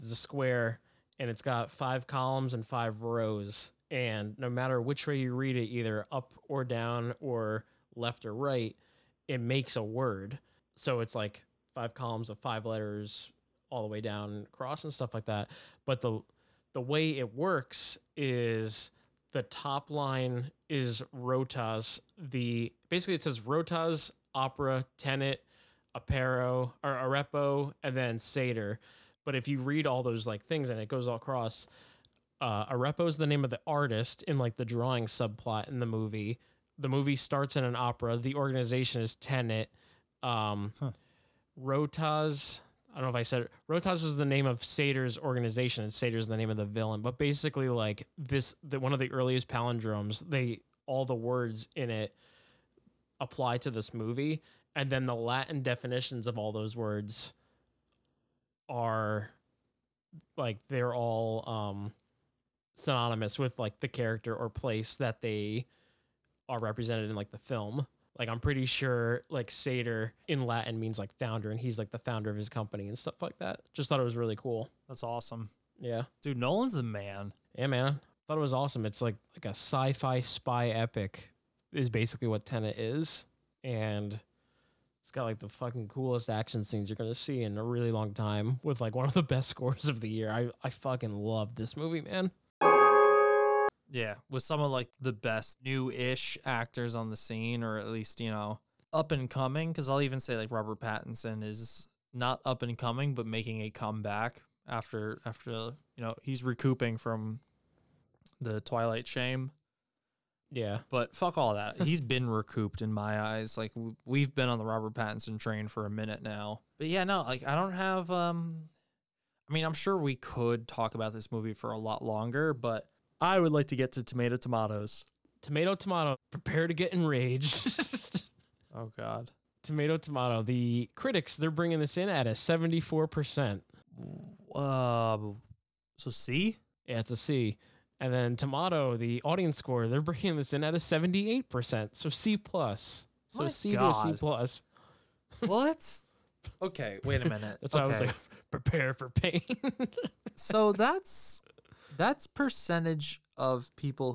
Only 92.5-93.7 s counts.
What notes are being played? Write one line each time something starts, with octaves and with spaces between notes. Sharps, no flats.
G#4 C5 C#5 G#5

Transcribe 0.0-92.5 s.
it's a square, and it's got five columns and five rows, and no matter which way you read it, either up or down or left or right, it makes a word. So it's like five columns of five letters all the way down across and stuff like that. But the the way it works is the top line is rotas. The basically it says rotas, opera, tenet, apero or arepo, and then sator. But if you read all those like things and it goes all across, uh, Arepo is the name of the artist in like the drawing subplot in the movie. The movie starts in an opera. The organization is Tenet. Um, Rotas. I don't know if I said it. Rotas is the name of Sator's organization, and Sator is the name of the villain. But basically, like this, the, one of the earliest palindromes, they all the words in it apply to this movie, and then the Latin definitions of all those words are like they're all um synonymous with like the character or place that they are represented in like the film. Like I'm pretty sure like Sator in Latin means like founder and he's like the founder of his company and stuff like that. Just thought it was really cool. That's awesome. Yeah. Dude, Nolan's the man. Yeah, man. Thought it was awesome. It's like like a sci-fi spy epic is basically what Tenet is. And it's got like the fucking coolest action scenes you're gonna see in a really long time with like one of the best scores of the year. I, I fucking love this movie, man.